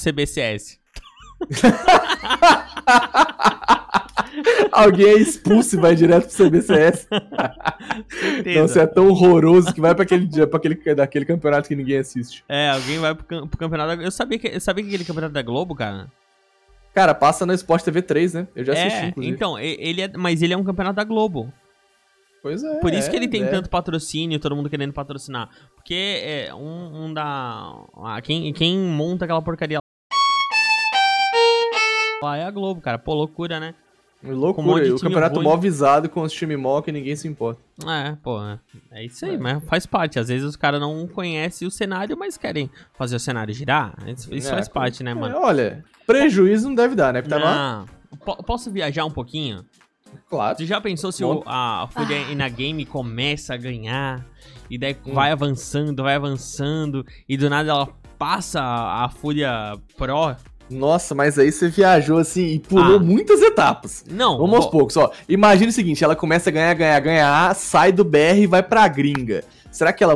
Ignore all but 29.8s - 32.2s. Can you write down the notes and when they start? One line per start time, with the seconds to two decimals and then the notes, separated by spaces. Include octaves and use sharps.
30.13 C#6
30.52 A5
30.93 G5
31.34 A#4
31.74 A4